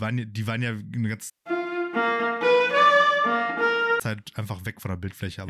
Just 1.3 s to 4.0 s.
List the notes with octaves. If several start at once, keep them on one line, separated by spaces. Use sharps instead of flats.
F4
A#3
B4
D5
A#3
A#4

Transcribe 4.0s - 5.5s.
Zeit einfach weg von der Bildfläche, aber